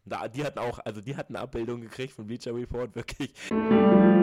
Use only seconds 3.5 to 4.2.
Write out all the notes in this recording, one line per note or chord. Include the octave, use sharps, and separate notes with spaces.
A3
G3
F3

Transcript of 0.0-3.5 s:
Da, die hatten auch, also die hatten eine Abbildung gekriegt von Bleacher Report, wirklich.